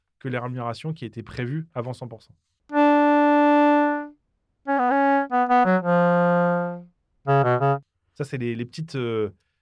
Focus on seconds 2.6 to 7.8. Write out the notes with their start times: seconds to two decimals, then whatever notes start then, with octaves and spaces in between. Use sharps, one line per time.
2.72 D4
4.68 C#4
4.79 B3
4.91 C#4
5.32 B3
5.49 B3
5.65 F#3
5.82 F3
7.28 C#3
7.44 B2
7.61 C#3